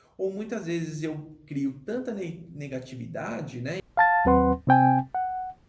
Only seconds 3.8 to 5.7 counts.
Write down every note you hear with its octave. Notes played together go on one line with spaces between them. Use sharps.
F5 A5 A6
D#2 F#3 C4 B4 F#5 C6
C3 C4 G5 G#5
F#5